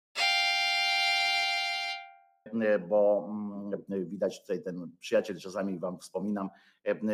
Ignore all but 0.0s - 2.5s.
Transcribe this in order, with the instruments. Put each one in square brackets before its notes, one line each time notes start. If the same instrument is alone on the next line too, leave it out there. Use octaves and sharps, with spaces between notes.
[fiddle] F5 G5